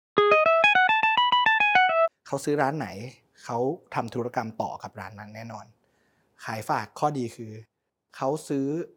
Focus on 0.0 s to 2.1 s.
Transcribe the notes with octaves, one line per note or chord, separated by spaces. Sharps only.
G#4
D#5
E5
G#5
F#5
A5
A5
B5
B5
A5
G#5
F#5
E5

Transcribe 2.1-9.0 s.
เขาซื้อร้านไหนเขาทำธุรกรรมต่อกับร้านนั้นแน่นอนขายฝากข้อดีคือเขาซื้อ